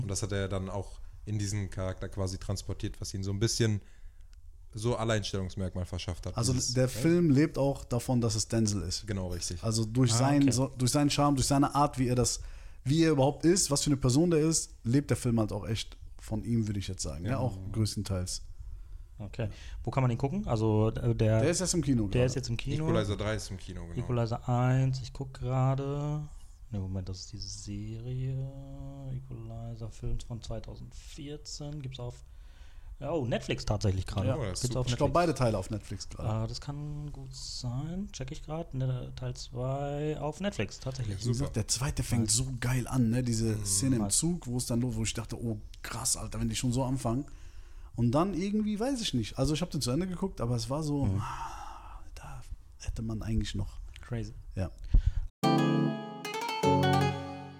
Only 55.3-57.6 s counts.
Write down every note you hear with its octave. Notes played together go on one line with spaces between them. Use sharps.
D3 F3 A3 C4 E4 G4
G#4
G#4
A4
A#4
A4
F#2 C#3 F#3 A4
F#4
G4
G#4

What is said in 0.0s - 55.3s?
Und das hat er dann auch in diesen Charakter quasi transportiert, was ihn so ein bisschen so Alleinstellungsmerkmal verschafft hat. Also Dieses- der Film lebt auch davon, dass es Denzel ist. Genau, richtig. Also durch, Ah, sein, okay. so, durch seinen Charme, durch seine Art, wie er das, wie er überhaupt ist, was für eine Person der ist, lebt der Film halt auch echt von ihm, würde ich jetzt sagen. Ja, auch größtenteils. Okay. Wo kann man den gucken? Also äh, der, Der ist jetzt im Kino. der gerade. ist jetzt im Kino. Equalizer 3 ist im Kino, genau. Equalizer 1, ich gucke gerade. Ne, Moment, das ist diese Serie. Equalizer Films von 2014. Gibt's auf. Ja, oh, Netflix tatsächlich gerade. Ja, Oh, das ist Gibt's super. auf ich glaube, beide Teile auf Netflix gerade. Ah, das kann gut sein. Check ich gerade. Ne, Teil 2 auf Netflix, tatsächlich. Wie gesagt, der zweite fängt so geil an, ne? Diese Szene im Zug, wo es dann los, wo ich dachte, oh krass, Alter, wenn die schon so anfangen. Und dann irgendwie, weiß ich nicht. Also ich habe den zu Ende geguckt, aber es war so, ah, da hätte man eigentlich noch. Crazy. Ja.